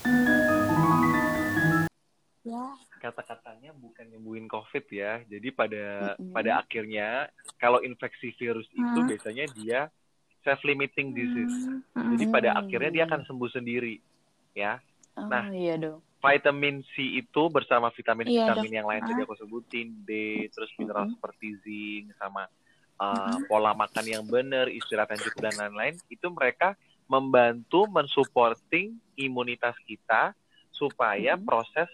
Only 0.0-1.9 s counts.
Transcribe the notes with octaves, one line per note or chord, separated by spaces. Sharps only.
B3 A6
D#4 G#6
G#2 D#6
E3 A5
B5
C#6
B3 D#6
B6
D#4 A6
G#2 A6
E3 G#6
E6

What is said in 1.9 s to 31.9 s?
Ya. kata-katanya bukan nyembuhin COVID ya. Jadi pada Mm-mm. pada akhirnya kalau infeksi virus itu biasanya dia self limiting disease. Hmm. Jadi pada akhirnya dia akan sembuh sendiri, ya. Oh Nah. iya dok. Vitamin C itu bersama vitamin-vitamin Iya, yang lain tadi aku sebutin D, terus mineral Mm-mm. seperti zinc sama uh, pola makan yang benar, istirahat yang cukup dan lain-lain, itu mereka membantu mensupporting imunitas kita supaya Mm-mm. proses